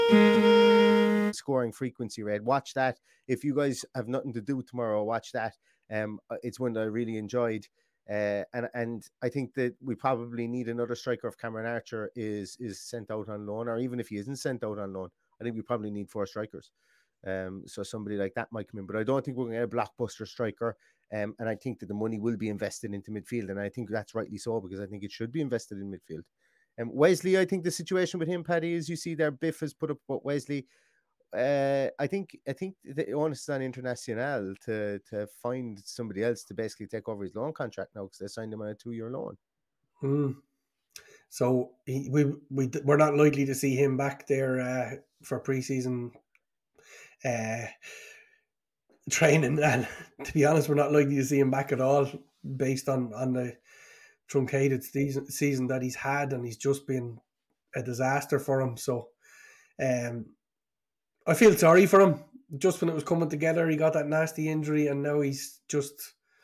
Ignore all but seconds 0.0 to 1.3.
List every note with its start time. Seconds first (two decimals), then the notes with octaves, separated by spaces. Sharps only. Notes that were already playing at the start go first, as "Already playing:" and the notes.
Already playing: A#4
0.10 G#3
0.41 G#3 A#4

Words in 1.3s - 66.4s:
scoring frequency rate. Watch that. If you guys have nothing to do tomorrow, watch that. Um, it's one that I really enjoyed. Uh, and and I think that we probably need another striker if Cameron Archer is is sent out on loan, or even if he isn't sent out on loan. I think we probably need four strikers. Um, so somebody like that might come in, but I don't think we're going to get a blockbuster striker. Um, and I think that the money will be invested into midfield, and I think that's rightly so because I think it should be invested in midfield. And um, Wesley, I think the situation with him, Paddy, is you see there, Biff has put up what Wesley uh, I think I think the onus is on Internacional to to find somebody else to basically take over his loan contract now because they signed him on a two year loan. Hmm. So he, we we we're not likely to see him back there uh, for preseason uh, training, and to be honest, we're not likely to see him back at all based on on the truncated season season that he's had, and he's just been a disaster for him. So. Um, I feel sorry for him. Just when it was coming together, he got that nasty injury, and now he's just